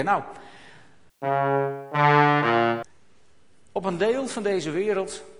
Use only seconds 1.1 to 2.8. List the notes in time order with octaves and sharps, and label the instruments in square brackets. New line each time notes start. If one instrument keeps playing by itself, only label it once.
[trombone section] C#3
D3
A#2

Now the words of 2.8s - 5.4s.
op een deel van deze wereld